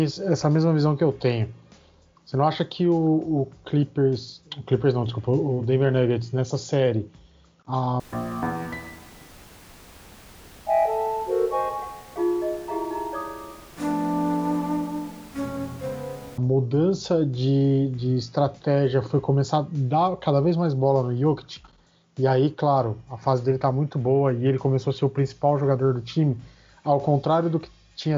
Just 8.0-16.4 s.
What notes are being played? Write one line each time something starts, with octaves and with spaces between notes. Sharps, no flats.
A#1
E2
B6
D#5 E5 G5 G#5
A4 A5
F#4 A4 A#4 C5
C5 D#5 G#5 C#6
F#5
D#4 F4 G#4 F5
D#5
E4 G4 G#4 E5 F5 A#5
D#4 A#5
C#5 D5 D6 D#6
F3 A3 B3 D4
F1 B2 G#3 C#4
C#3 G#3 B3 C5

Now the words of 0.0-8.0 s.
essa mesma visão que eu tenho, você não acha que o, o Clippers, o Clippers não, desculpa, o Denver Nuggets nessa série, a